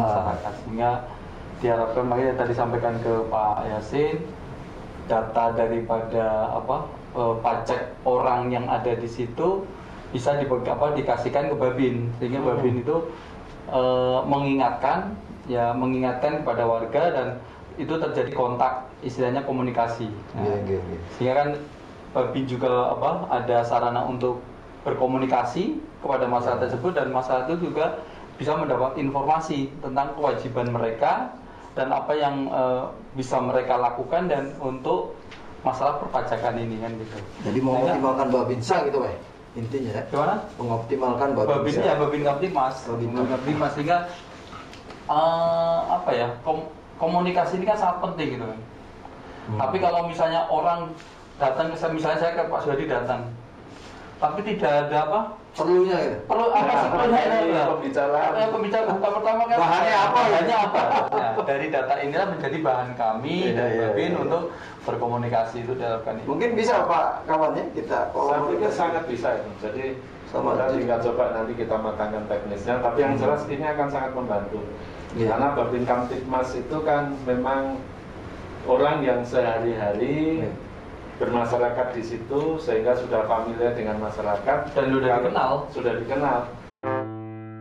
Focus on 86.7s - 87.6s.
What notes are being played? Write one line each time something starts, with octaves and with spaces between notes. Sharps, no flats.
A2 C3